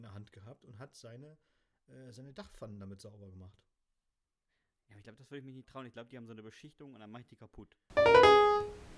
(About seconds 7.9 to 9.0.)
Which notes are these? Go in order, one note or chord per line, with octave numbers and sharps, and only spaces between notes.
D5
A#4
B4
G#4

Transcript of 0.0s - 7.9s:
der Hand gehabt und hat seine, äh, seine Dachpfannen damit sauber gemacht. Ja, ich glaube, das würde ich mich nicht trauen. Ich glaube, die haben so eine Beschichtung und dann mache ich die kaputt.